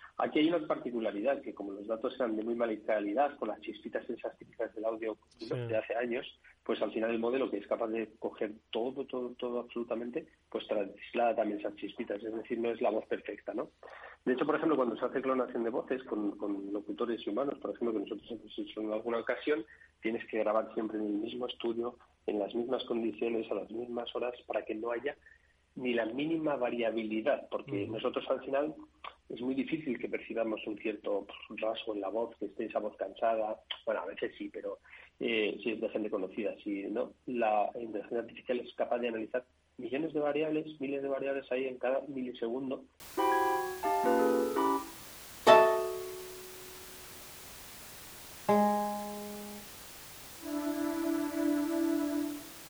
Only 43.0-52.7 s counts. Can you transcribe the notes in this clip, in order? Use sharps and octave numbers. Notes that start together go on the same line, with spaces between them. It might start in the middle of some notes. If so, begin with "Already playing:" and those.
E4 F#4 G4 C5 G5 B5
F#4 G#6
D#4 G4 F5 A5
A#3 C#4 F4 G4 B4
G#4 A4
C#4 E4 G4 A#5 B5 D6
F#4 A4 D#5 E5 A5
G#3
D4 E4